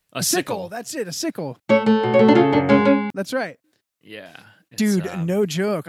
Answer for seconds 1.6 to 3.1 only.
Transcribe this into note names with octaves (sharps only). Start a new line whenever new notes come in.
A3 C#5
A3
B2
C#5
A3
D4
C#3 F4
F#2 D4
G#3 C#4
C#4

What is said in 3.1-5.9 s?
That's right. yeah. Dude, um, no joke.